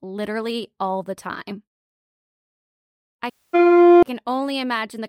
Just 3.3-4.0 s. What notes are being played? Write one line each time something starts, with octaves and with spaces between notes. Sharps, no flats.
F4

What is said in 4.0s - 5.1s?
can only imagine the